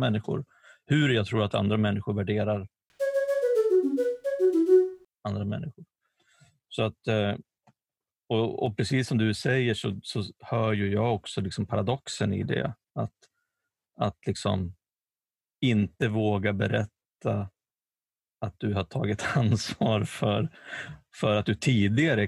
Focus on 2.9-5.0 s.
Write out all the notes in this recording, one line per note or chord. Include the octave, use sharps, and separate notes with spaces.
C#5
C#5
C#5
B4
A4
F#4
C#4
B4
C#5
F#4
E4
F#4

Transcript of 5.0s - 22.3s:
andra människor. Så att, eh, och, och precis som du säger så, så hör ju jag också liksom paradoxen i det. Att, att liksom, inte våga berätta att du har tagit ansvar för, för att du tidigare